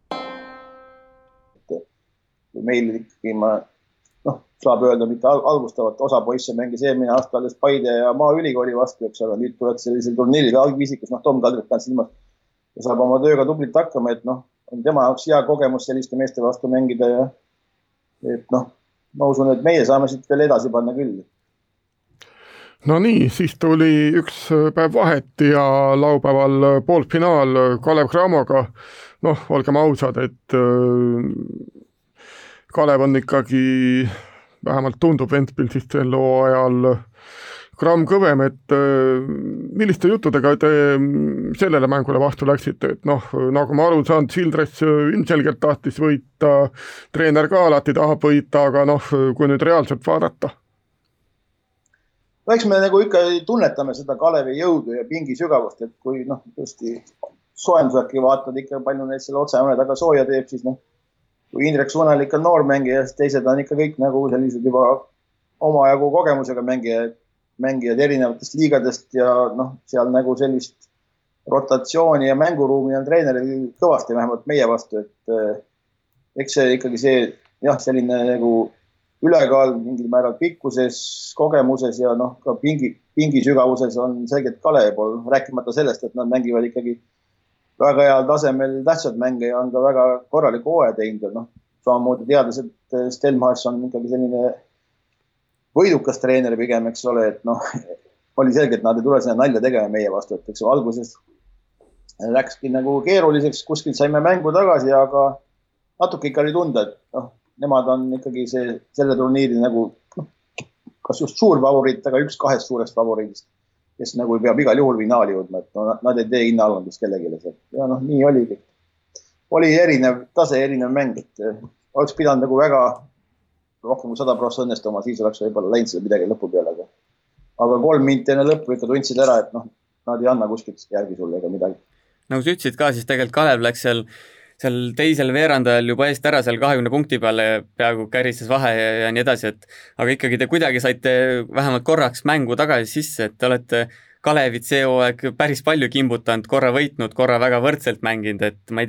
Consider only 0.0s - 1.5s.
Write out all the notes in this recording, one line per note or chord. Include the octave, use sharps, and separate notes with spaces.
C4